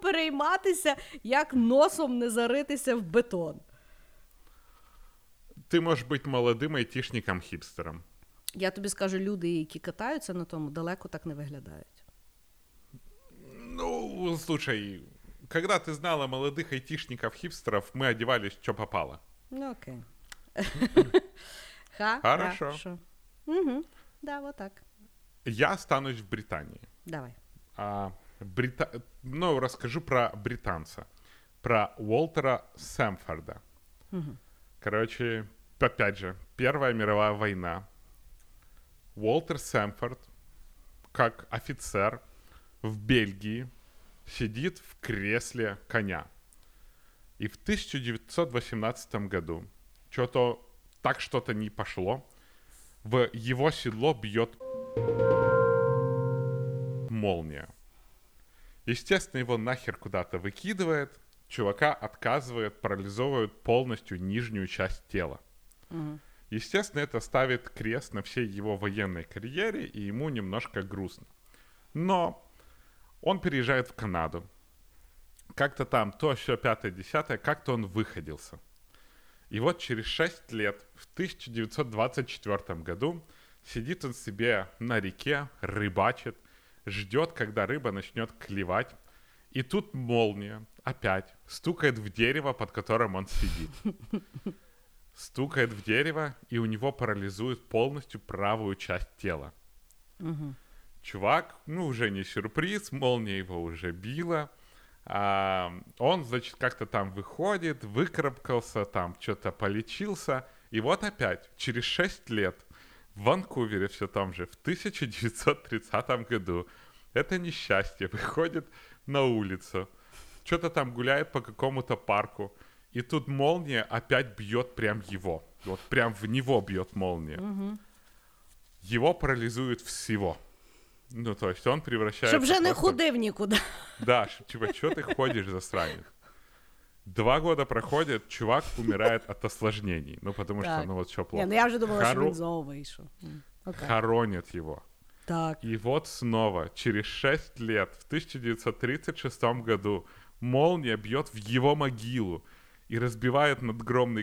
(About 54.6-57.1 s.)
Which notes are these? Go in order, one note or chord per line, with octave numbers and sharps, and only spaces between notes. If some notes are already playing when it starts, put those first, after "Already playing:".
Already playing: C5
A#3
A#2 A#4
A#4
F3 C5
A#4
C3 C5
C3
C3